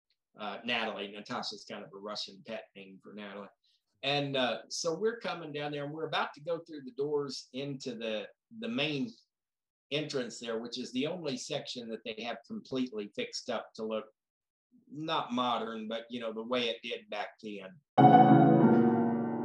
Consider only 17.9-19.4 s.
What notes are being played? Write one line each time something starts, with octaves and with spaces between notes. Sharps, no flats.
D2 C#3 E3 B3 F#5
F#5
D2 C#3 E3 B3 F#5
B1 A#2 A#3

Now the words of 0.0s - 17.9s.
uh, Natalie. Natasha's kind of a Russian pet name for Natalie. And uh, so we're coming down there and we're about to go through the doors into the, the main entrance there, which is the only section that they have completely fixed up to look not modern, but you know, the way it did back then.